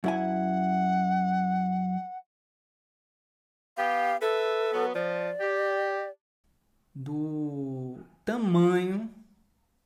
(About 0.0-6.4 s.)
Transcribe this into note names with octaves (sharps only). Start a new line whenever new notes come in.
F#2 E4 F#5 G#5
B3 G4 F5
A4 B4 E5
F#3 B3
F3 D5
G4